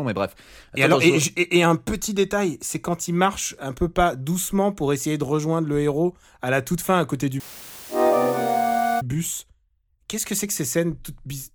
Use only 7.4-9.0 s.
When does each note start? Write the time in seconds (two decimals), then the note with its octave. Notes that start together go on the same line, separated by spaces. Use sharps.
7.92 B3 D#4 F4 G4 D#5
8.10 C3 B3 D5
8.32 A#3 F#5